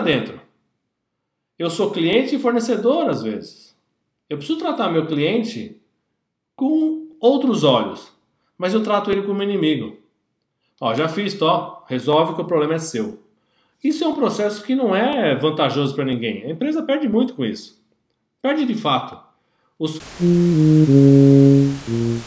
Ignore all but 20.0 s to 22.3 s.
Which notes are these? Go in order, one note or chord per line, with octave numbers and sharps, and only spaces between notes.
F3
D#3
C#3
A#2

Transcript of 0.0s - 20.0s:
dentro? Eu sou cliente e fornecedor às vezes. Eu preciso tratar meu cliente com outros olhos, mas eu trato ele como inimigo. Ó, já fiz, ó, resolve que o problema é seu. Isso é um processo que não é vantajoso para ninguém. A empresa perde muito com isso. Perde de fato. Os